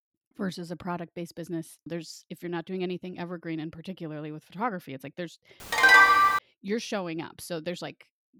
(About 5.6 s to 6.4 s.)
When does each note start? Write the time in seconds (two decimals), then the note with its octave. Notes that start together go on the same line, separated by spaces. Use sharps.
5.72 A#5
5.78 C6
5.83 G5
5.89 B5
5.94 D6